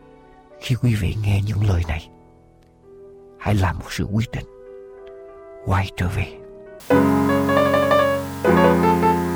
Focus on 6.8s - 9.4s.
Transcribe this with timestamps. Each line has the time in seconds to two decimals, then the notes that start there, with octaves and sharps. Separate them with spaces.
6.90 F#2 C#3 G#3 B4
7.29 C#5
7.49 C#5
7.57 D5
7.65 C#5
7.74 D5
7.82 C#5
7.91 D5
7.99 C#5
8.45 F2 F3 G#3 B4
8.57 C#5
8.64 B4
8.83 A4
9.02 A4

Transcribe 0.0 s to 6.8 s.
Khi quý vị nghe những lời này, hãy làm một sự quyết định. Quay trở về